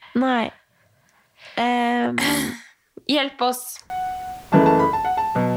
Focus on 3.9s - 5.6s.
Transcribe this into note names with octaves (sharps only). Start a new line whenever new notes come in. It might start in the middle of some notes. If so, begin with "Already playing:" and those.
Already playing: F#5
F#1 F#2 C#3 E3 A3 A5
A5
B5
A5
F#5
A5
B2 F#3